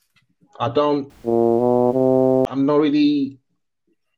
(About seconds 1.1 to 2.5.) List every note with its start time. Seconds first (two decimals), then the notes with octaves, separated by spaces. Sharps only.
1.26 A#2
1.59 B2
1.94 C3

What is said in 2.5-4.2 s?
I'm not really.